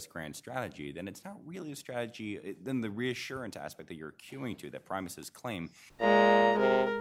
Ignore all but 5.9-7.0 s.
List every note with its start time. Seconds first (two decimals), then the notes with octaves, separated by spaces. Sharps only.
6.01 A#2 G#3 A#5
6.58 C3 A#4